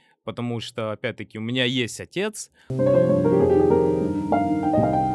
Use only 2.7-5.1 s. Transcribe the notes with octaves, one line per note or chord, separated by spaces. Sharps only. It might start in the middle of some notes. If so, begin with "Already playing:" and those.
Already playing: C3
G2 C5
C#5
F3 C5
G2 C#5
F3 A#4
G4
F2 G#4
G4
D#3 G#4
F2 A#4
D#3
G2
D#3
G2 F5
D#3
D#3 G5
C2 D#5
F5
G5